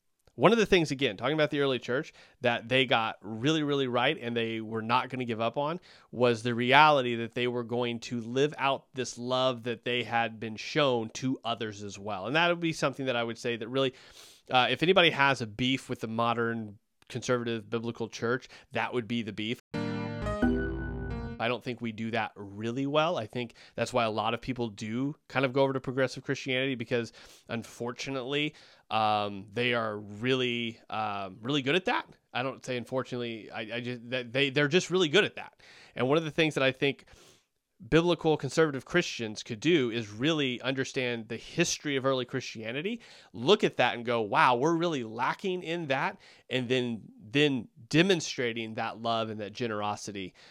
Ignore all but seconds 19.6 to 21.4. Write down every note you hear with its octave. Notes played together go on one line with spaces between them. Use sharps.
A2 D#3 G3 A#3 D4
A#1 G#3 D#5
F1 A#1 F#2 A#2 B3 E4 G4 F#6
F1 A#3